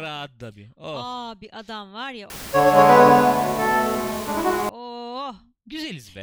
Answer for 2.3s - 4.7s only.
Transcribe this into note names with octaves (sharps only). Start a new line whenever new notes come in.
D3 C#5
C#5
G#3
C#5
B3 B4
C#5
D3 B4
A3
B2
B2 A4
A3
G#3
G#3
G#3 D4
E4
G#3 F#4